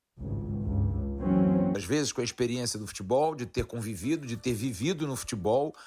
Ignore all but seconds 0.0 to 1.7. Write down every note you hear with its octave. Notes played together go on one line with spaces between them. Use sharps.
G#1 C#2 G2
C#2 G2
F#2 E3 F#3 A#3 C4 C#4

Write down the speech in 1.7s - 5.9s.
Às vezes, com a experiência do futebol, de ter convivido, de ter vivido no futebol,